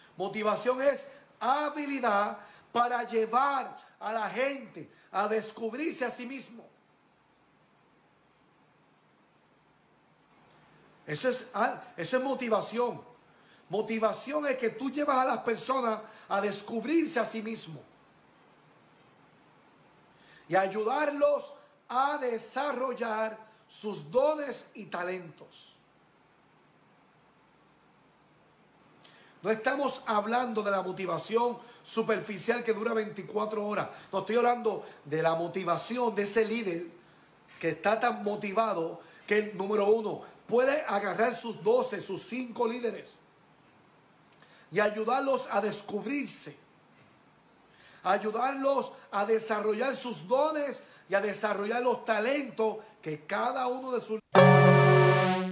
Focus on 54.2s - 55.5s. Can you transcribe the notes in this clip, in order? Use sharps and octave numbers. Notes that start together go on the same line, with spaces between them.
C#3 F#3 G4 C#5 D5